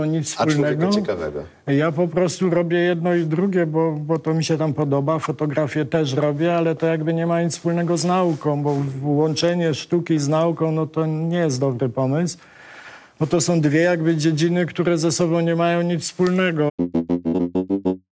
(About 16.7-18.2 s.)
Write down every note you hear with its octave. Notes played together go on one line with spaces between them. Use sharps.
F2
E2
F2
E2
F#2
F2
F#2
G2
F#2